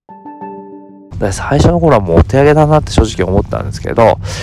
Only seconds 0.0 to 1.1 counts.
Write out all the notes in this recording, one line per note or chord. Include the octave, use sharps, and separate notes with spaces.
G3 A5
D4 A5
G3 A5
G3
D4
G3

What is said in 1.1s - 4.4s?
で最初の頃はもうお手上げだなって正直思ったんですけど